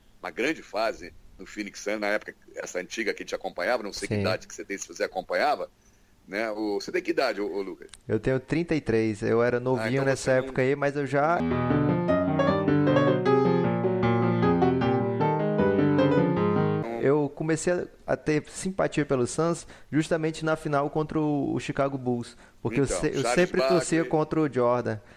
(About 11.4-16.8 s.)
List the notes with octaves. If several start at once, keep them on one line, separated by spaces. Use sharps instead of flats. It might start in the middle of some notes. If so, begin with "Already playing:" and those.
Already playing: E2
B2
D3
F3
F#2 D#5
D#3
C#5
G2 D5
D3
B2 C5
C#5
F#3 C5
C3 G#4
F3
A#2
F#3
A#2
F3
F2 G#4
C3 F#4
A#2 G4
G3
D#3 A4
G#3
G2 B4
D3
C#3 C5
B4
F3
G#2
D#3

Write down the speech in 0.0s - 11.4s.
uma grande fase no Phoenix Suns, na época, essa antiga que te acompanhava, não sei Sim. que idade que você tem se você acompanhava. Né? O, você tem que idade, ô, ô Lucas? Eu tenho 33, eu era novinho ah, então nessa época não, aí, mas eu já